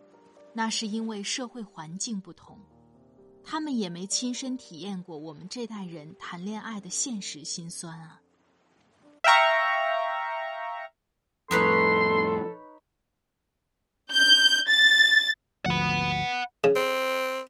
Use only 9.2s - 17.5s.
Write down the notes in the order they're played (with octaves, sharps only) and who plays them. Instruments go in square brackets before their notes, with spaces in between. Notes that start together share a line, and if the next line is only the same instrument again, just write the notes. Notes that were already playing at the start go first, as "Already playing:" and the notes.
[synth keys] E5 F5 G5 A#5 C#6
[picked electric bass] F2 A2 [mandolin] D#4 B4 C#5 [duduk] A4 [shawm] C6
[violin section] G6
A6
[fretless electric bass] G#1 D2 F3 [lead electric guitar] F#5 B5
[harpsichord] C#3
[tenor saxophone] C4